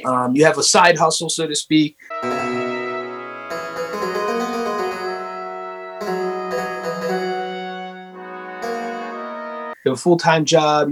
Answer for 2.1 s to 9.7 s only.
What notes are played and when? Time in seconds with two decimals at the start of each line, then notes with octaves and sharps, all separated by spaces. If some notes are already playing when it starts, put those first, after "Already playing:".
Already playing: D#4 A#4 E5
2.23 B2
2.31 C#3
2.39 B2
2.99 C#4 E4 G#4
3.51 E3
3.76 E3
3.93 G#3
4.02 F#3 F#4 B4 D#5 F#5
4.15 G#3
4.28 A#3
4.40 B3
4.53 A#3
4.66 G#3
4.79 F#3
4.91 F#3
5.05 F#4 A#4 E5
6.01 G#3
6.07 F#3 E4 G#4 D#5
6.51 E3
6.58 F#3
6.84 E3
7.01 E3
7.08 F#3 F#4 C#5 F#5
8.12 G#3 B3 D#4 F#4 C#5
8.63 A#3
9.13 B3 E4 A#4 D#5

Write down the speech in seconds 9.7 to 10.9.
You have a full time job.